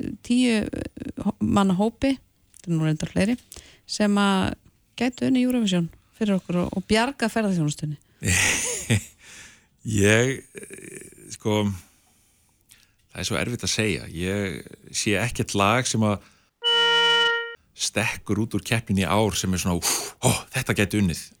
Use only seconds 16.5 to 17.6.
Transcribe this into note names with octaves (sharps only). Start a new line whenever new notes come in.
A#4 F#7